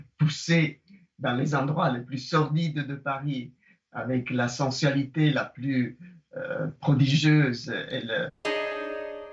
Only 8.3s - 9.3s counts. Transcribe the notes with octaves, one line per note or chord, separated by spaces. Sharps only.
D4 D#4 G#4 C#5 D#5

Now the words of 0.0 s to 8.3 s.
poussée dans les endroits les plus sordides de Paris, avec la sensualité la plus euh, prodigieuse et